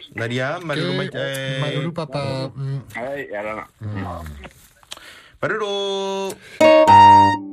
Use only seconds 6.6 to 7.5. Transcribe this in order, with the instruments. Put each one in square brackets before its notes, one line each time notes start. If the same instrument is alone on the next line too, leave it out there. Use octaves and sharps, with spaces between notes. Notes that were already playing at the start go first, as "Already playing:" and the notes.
[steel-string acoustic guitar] D#4 C#5
[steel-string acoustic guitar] G2 [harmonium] A#5